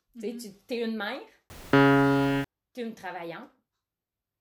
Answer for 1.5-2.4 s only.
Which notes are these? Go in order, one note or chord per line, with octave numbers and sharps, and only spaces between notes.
C#3